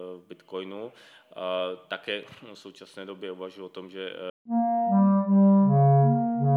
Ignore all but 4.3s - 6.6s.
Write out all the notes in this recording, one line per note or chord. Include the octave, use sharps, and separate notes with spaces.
A#3
G3
G3
C#3
A#3
C#3